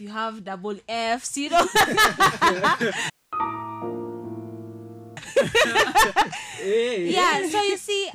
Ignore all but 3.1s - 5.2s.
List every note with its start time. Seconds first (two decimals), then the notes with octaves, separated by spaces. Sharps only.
3.33 D#6
3.40 A2 A#5 D6
3.81 F3 A#3 D4
4.23 A2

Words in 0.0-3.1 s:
you have double F's, you know.